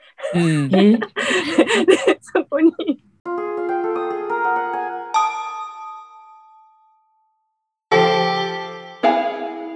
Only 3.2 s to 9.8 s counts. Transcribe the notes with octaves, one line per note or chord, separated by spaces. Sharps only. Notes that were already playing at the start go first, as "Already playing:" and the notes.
F4
G#4
F5
G5
A4
D#6
G#4
A#4
F#5
F#5
G#5
A5 D#6
F3 G4 A4
E4 G#4 F5 F#5 G#5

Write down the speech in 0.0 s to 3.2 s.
うん。で、そこに